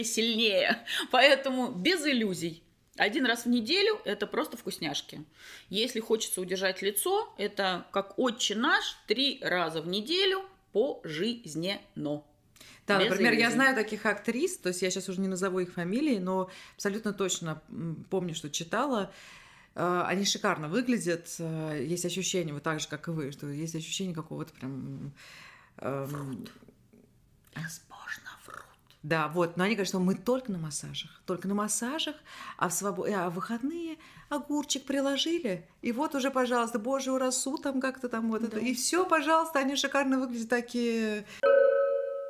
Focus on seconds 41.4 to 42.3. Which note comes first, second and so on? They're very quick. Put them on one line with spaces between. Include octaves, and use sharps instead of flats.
C#5 A#4 C5